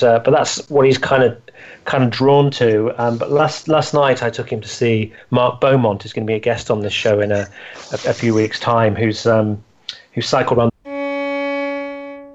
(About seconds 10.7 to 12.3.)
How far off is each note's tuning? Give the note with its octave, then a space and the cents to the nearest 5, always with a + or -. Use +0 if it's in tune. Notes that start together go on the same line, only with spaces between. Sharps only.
C#4 +25